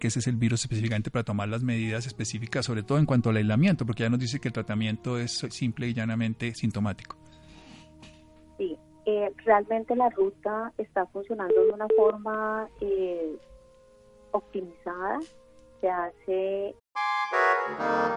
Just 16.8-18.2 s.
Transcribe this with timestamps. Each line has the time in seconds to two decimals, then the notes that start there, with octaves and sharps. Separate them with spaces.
16.96 G#5 C6 D6
17.33 F#4 G#4 A#4 B4 C#5 E5
17.65 D2
17.79 F2 D#3 G3 A#3 D#4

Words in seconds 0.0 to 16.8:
que ese es el virus específicamente para tomar las medidas específicas, sobre todo en cuanto al aislamiento, porque ya nos dice que el tratamiento es simple y llanamente sintomático? Sí, eh, realmente la ruta está funcionando de una forma eh, optimizada. Se hace